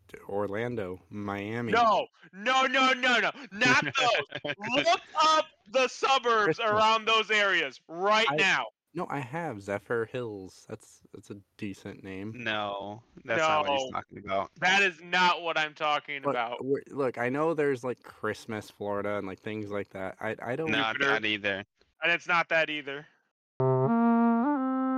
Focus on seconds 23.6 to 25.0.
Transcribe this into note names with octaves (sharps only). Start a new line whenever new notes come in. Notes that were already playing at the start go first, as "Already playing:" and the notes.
Already playing: C3
A#3
D4
C4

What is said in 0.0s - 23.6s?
Orlando, Miami. No, no, no, no, no, not those. look up the suburbs around those areas right I- now. No, I have Zephyr Hills. That's that's a decent name. no, that's not what he's talking about. That is not what I'm talking Look, about. look, I know there's like Christmas, Florida, and like things like that. I I don't. Not Jupiter. that either. And it's not that either.